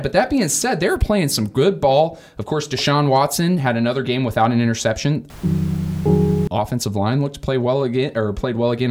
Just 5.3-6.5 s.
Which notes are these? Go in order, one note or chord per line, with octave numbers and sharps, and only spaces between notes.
F2 D#3 F#3
F2 D#3 F#3 G#4